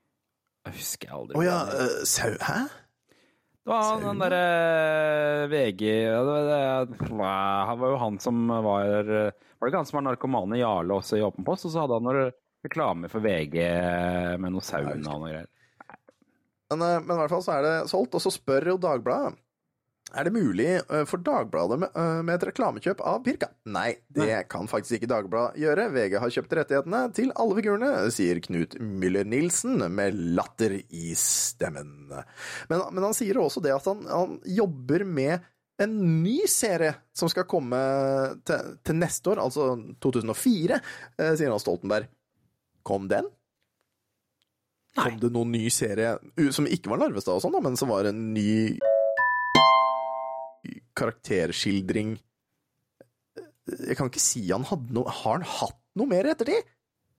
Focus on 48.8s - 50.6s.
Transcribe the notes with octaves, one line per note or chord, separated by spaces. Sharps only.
C#5 E5
B5 A6
E5 G5 A#5 C6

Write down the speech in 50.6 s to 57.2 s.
karakterskildring Jeg kan ikke si han hadde noe Har han hatt noe mer i ettertid?